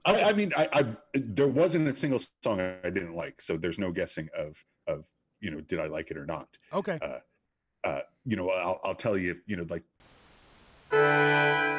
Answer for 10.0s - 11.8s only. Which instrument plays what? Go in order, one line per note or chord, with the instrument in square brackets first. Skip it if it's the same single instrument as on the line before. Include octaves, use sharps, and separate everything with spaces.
[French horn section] D3 [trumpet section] E4 B4 G5 [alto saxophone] A4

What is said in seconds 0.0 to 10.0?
I, I mean, I, I there wasn't a single song I didn't like, so there's no guessing of of you know did I like it or not. Okay. uh, uh, you know, I'll, I'll tell you, you know, like,